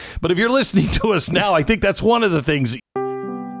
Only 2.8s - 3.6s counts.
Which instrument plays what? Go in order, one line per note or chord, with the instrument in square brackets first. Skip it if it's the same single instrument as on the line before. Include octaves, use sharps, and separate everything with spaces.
[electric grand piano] C3 G4
G3
B3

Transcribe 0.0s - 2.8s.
But if you're listening to us now, I think that's one of the things that